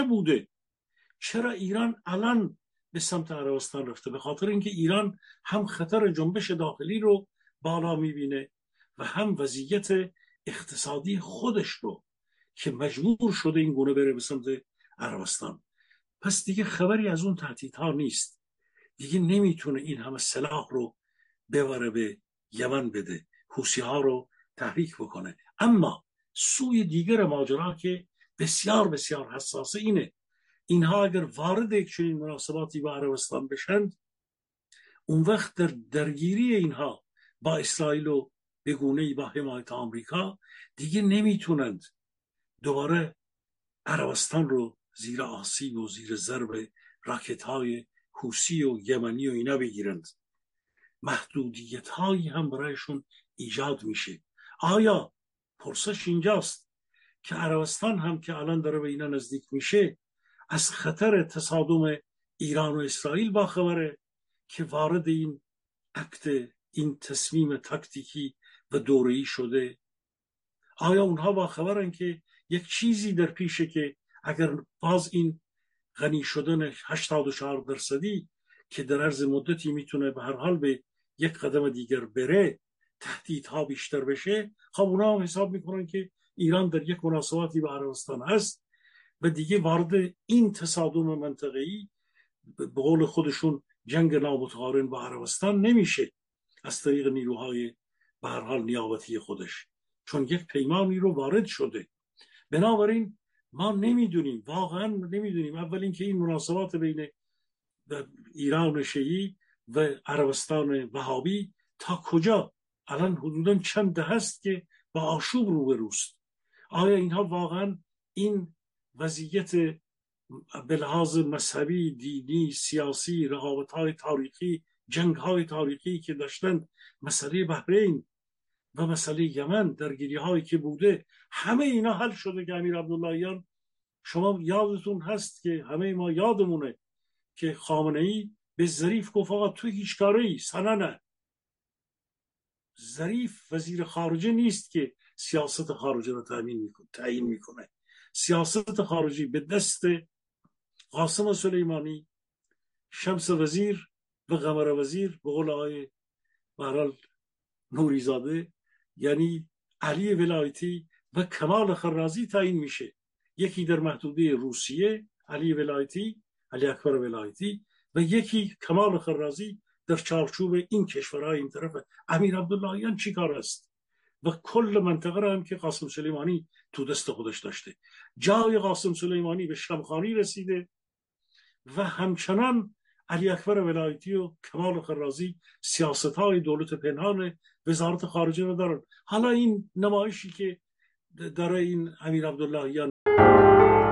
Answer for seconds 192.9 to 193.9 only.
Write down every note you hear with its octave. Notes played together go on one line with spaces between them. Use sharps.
G#4
A#1 G#2 F3 G4
G4
A4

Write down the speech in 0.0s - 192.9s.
بوده. چرا ایران الان به سمت عربستان رفته؟ به خاطر اینکه ایران هم خطر جنبش داخلی رو بالا می‌بینه و هم وضعیت اقتصادی خودش رو که مجبور شده این گونه بره به سمت عربستان. پس دیگه خبری از اون ها نیست. دیگه نمی‌تونه این همه سلاح رو ببره به یمن بده حوسی ها رو تحریک بکنه. اما سوی دیگر ماجرا که بسیار بسیار حساسه اینه. اینها اگر وارد یک چنین مناسباتی با عربستان بشند اون وقت در درگیری اینها با اسرائیل و به گونه با حمایت آمریکا دیگه نمی‌تونند دوباره عربستان رو زیر آسیب و زیر ضرب راکت های حوسی و یمنی و اینا بگیرند. محدودیت هایی هم برایشون ایجاد میشه. آیا پرسش اینجاست که عربستان هم که الان داره به اینا نزدیک میشه از خطر تصادم ایران و اسرائیل باخبره که وارد این عکت این تصمیم تاکتیکی و دوره‌ای شده؟ آیا اونها باخبرن که یک چیزی در پیشه که اگر باز این غنی شدن 84 درصدی که در عرض مدتی می‌تونه به هر حال به یک قدم دیگر بره تهدیدها بیشتر بشه خب اونا هم حساب می‌کنن که ایران در یک مناسباتی با عربستان هست و دیگه وارد این تصادم منطقه‌ای به قول خودشون جنگ نامتقارن با عربستان نمیشه از طریق نیروهای به هر حال نیابتی خودش. چون یک پیمانی رو وارد شده. بنابراین ما نمی‌دونیم واقعا نمی‌دونیم. اول اینکه این مناسبات بین ایران شیعی و عربستان وهابی تا کجا؟ الان حدودا چند هست که با آشوب روبروست آیا اینها واقعا این وضعیت به لحاظ مذهبی دینی سیاسی رقابت های تاریخی جنگ های تاریخی که داشتند مسئله بحرین و مسئله یمن درگیری هایی که بوده همه اینا حل شده که امیر عبداللهیان. شما یادتون هست که همه ما یادمونه که خامنه ای به ظریف گفت آقا تو هیچ کاره ای سننه ظریف وزیر خارجه نیست که سیاست خارجه رو تعیین می‌کنه تعیین می‌کنه. سیاست خارجی به دست قاسم سلیمانی شمس وزیر و قمر وزیر به قول آقای نوریزاده یعنی علی ولایتی و کمال خرازی تعیین میشه. یکی در محدوده روسیه علی ولایتی علی اکبر ولایتی و یکی کمال خرازی در چارچوب این کشورهای این طرف. امیر عبداللهیان چی کار است؟ و کل منطقه را هم که قاسم سلیمانی تو دست خودش داشته. جای قاسم سلیمانی به شمخانی رسیده و همچنان علی اکبر ولایتی و کمال خرازی سیاست های دولت پنهان وزارت خارجه رو دارن. حالا این نمایشی که داره این امیر عبداللهیان